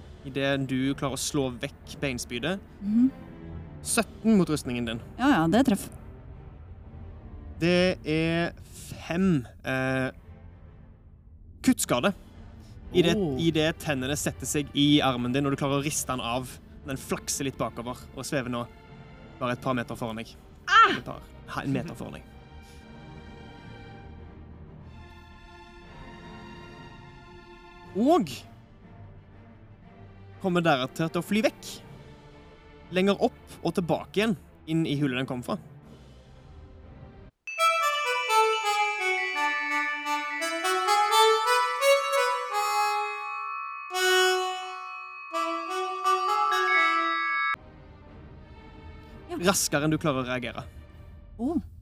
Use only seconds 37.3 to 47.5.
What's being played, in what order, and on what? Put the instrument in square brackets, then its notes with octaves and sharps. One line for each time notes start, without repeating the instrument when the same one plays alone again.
[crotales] E7
[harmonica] E5 [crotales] D7
[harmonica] D5
[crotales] F#7
[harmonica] B4
[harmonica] A4 [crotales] E7
[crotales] F#7
[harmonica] G#4
[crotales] D7
[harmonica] F#4 [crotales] C#7
[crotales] B6
[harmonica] D4 [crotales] A6
[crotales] C#7
C#7
[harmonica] D4 [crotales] B6
[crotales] A6
[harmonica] D4
[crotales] F#6
B6
[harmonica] E4 [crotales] A6
[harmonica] F#4 [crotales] E6
[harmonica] G#4 [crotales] E6
[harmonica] A4 [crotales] D6
[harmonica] B4
C#5
C#5
B4
[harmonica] G#4 [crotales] C#6
[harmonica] F#4
[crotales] C#6
[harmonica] E4 [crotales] D6
[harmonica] F#4
[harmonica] F#4 [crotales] D6
[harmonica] G#4 [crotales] E6
[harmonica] F#4 [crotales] G#6
[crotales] C#7
[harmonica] E4 [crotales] B6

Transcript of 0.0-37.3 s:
idet du klarer å slå vekk beinspydet. Mhm. 17 mot rustningen din. Ja, ja, det treff. Det er fem eh, kuttskade. I det, Oh. I det tennene setter seg i armen din, og du klarer å riste den av. Den flakser litt bakover og svever nå bare et par meter foran deg. Et par, en meter foran deg. Og kommer deretter til å fly vekk. Lenger opp og tilbake igjen, inn i hullet den kom fra.